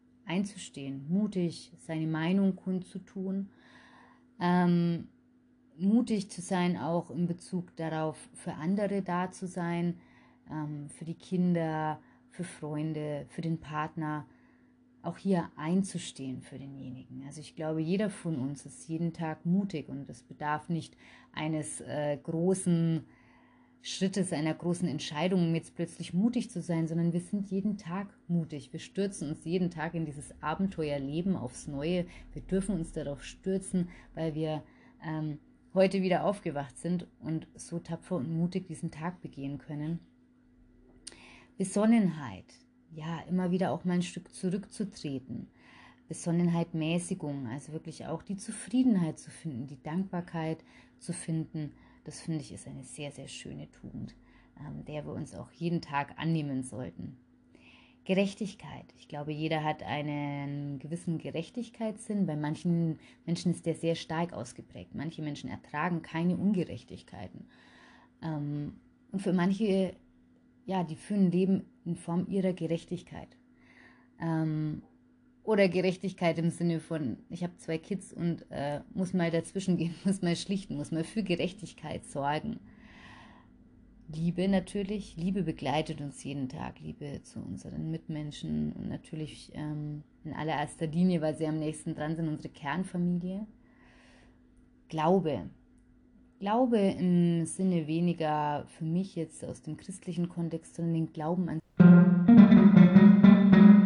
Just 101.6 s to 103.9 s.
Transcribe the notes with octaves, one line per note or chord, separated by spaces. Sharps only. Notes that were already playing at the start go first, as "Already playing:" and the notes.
F3 G3
A#3
G3 A3
A3
F#3 G#3
F3 G3
F#3 G#3
G3 A3
F#3 G#3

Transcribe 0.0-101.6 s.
einzustehen, mutig seine Meinung kundzutun, ähm, mutig zu sein, auch in Bezug darauf, für andere da zu sein, ähm, für die Kinder, für Freunde, für den Partner, auch hier einzustehen für denjenigen. Also ich glaube, jeder von uns ist jeden Tag mutig und es bedarf nicht eines äh, großen Schrittes, einer großen Entscheidung, um jetzt plötzlich mutig zu sein, sondern wir sind jeden Tag mutig. Wir stürzen uns jeden Tag in dieses Abenteuerleben aufs Neue. Wir dürfen uns darauf stürzen, weil wir ähm, heute wieder aufgewacht sind und so tapfer und mutig diesen Tag begehen können. Besonnenheit, ja, immer wieder auch mal ein Stück zurückzutreten. Besonnenheit, Mäßigung, also wirklich auch die Zufriedenheit zu finden, die Dankbarkeit zu finden, das finde ich ist eine sehr, sehr schöne Tugend, ähm, der wir uns auch jeden Tag annehmen sollten. Gerechtigkeit. Ich glaube, jeder hat einen gewissen Gerechtigkeitssinn. Bei manchen Menschen ist der sehr stark ausgeprägt. Manche Menschen ertragen keine Ungerechtigkeiten. Ähm, und für manche, ja, die führen Leben in Form ihrer Gerechtigkeit. Ähm, oder Gerechtigkeit im Sinne von, ich habe zwei Kids und äh, muss mal dazwischen gehen, muss mal schlichten, muss mal für Gerechtigkeit sorgen. Liebe natürlich. Liebe begleitet uns jeden Tag. Liebe zu unseren Mitmenschen und natürlich ähm, in allererster Linie, weil sie am nächsten dran sind, unsere Kernfamilie. Glaube. Glaube im Sinne weniger für mich jetzt aus dem christlichen Kontext, sondern den Glauben an